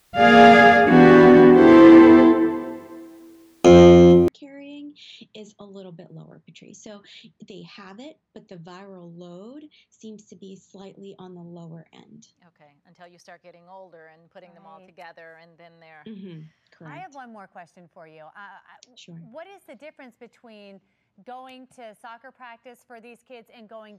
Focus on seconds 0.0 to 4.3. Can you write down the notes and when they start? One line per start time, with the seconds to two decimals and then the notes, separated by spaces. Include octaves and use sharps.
0.17 A#3 G#4 D5 F5
0.87 E3 B3 D4 F#4 G4
1.55 B3 E4 G4 A4 C5
3.65 F2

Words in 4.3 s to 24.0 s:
carrying, is a little bit lower, Patrice. So they have it, but the viral load seems to be slightly on the lower end. Okay, until you start getting older and putting right. them all together, and then they're. Mm-hmm. Correct. I have one more question for you. Uh, sure. What is the difference between going to soccer practice for these kids and going